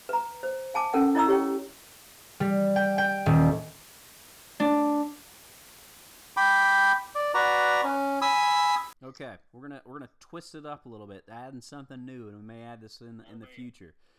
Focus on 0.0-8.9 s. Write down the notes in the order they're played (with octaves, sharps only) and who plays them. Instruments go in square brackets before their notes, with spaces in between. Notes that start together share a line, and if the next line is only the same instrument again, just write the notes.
[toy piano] B4 A#5
C5
F5 G#5 A5 D6
C#4 A4 A#4 F#5 G5
E4 C#5 D#5 A#5 D#6 E6
G4 C#5 G5
[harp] G3
G5
G5
D#1
D4
[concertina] G5 B5 D6
D5
F#4 B4 D5 A#5
C#4
G#5 B5 D#6 E6